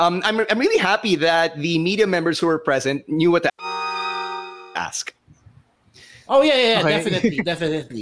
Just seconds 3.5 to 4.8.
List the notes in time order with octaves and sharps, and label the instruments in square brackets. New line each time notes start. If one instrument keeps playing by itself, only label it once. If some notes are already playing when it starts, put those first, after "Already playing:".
[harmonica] F#3 G4 A#4 [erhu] D#6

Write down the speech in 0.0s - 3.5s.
Um, I'm I'm really happy that the media members who were present knew what to